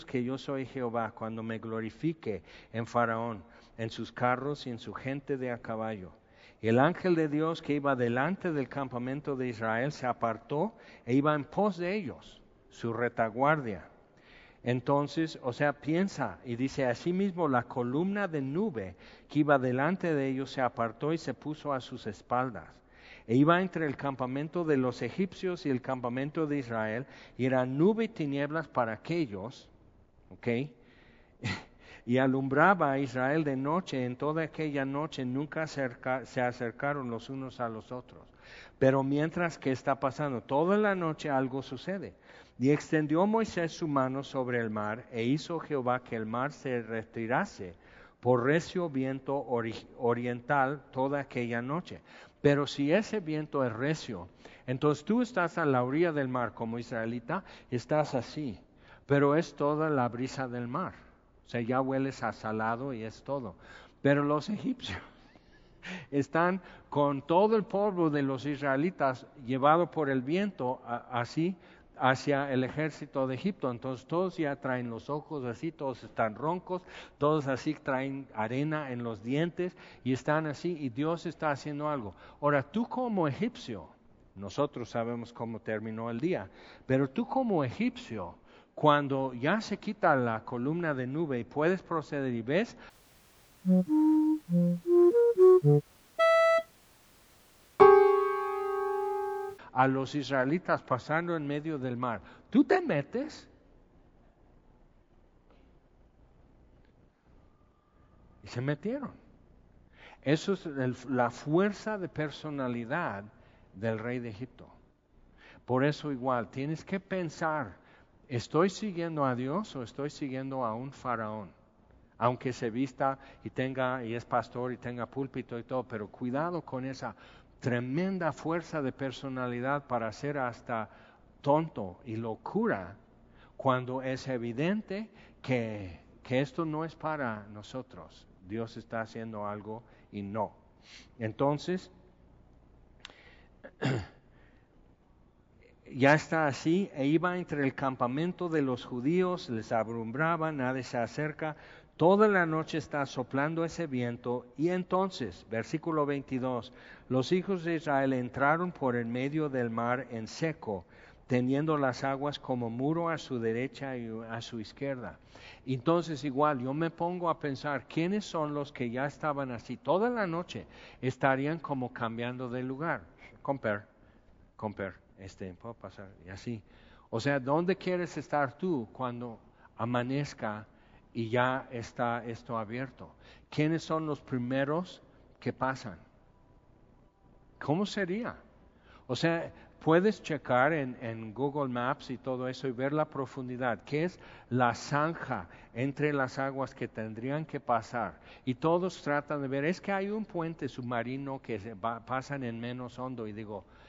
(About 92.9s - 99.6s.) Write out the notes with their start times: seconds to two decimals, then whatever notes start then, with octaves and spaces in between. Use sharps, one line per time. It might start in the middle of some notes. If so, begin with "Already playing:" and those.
93.66 F#3
93.88 D#4
94.49 F3
94.86 F4
95.13 A#4
95.37 F#4
95.63 D3
96.19 E5
97.80 G4 G#4 C#6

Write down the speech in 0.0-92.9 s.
que yo soy Jehová cuando me glorifique en Faraón, en sus carros y en su gente de a caballo. Y el ángel de Dios que iba delante del campamento de Israel se apartó e iba en pos de ellos, su retaguardia. Entonces, o sea, piensa y dice, asimismo la columna de nube que iba delante de ellos se apartó y se puso a sus espaldas. E iba entre el campamento de los egipcios y el campamento de Israel, y era nube y tinieblas para aquellos, ¿ok? y alumbraba a Israel de noche. En toda aquella noche nunca se acercaron los unos a los otros. Pero mientras que está pasando, toda la noche algo sucede. Y extendió Moisés su mano sobre el mar e hizo Jehová que el mar se retirase por recio viento oriental toda aquella noche. Pero si ese viento es recio, entonces tú estás a la orilla del mar como israelita, estás así, pero es toda la brisa del mar. O sea, ya hueles a salado y es todo. Pero los egipcios están con todo el polvo de los israelitas llevado por el viento así hacia el ejército de Egipto. Entonces todos ya traen los ojos así, todos están roncos, todos así traen arena en los dientes y están así y Dios está haciendo algo. Ahora tú como egipcio, nosotros sabemos cómo terminó el día, pero tú como egipcio, cuando ya se quita la columna de nube y puedes proceder y ves